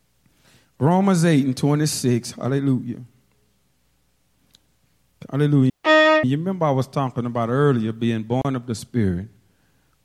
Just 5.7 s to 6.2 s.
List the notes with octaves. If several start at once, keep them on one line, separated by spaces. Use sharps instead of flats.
D#4